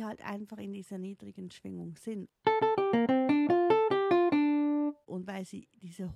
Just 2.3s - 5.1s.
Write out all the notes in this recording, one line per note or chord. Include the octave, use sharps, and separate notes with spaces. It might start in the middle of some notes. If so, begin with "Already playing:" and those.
A4
A4
G4
A#3
C4
D4
F4
A4
G4
F4
D4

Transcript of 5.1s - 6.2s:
und weil sie diese